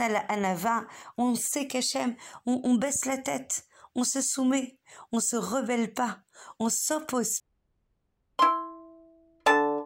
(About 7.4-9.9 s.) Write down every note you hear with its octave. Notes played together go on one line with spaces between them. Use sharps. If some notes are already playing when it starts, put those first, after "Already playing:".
E4 C6
D3 A4 A5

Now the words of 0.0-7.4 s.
a la Anava, on sait qu'Hachem, on, on baisse la tête, on se soumet, on se rebelle pas, on s'oppose